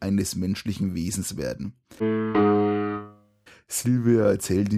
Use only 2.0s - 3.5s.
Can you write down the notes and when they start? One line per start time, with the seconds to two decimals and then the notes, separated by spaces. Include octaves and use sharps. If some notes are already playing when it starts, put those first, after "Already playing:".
Already playing: A2 A3
2.35 G#2 G#3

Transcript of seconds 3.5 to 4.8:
Sylvia erzählte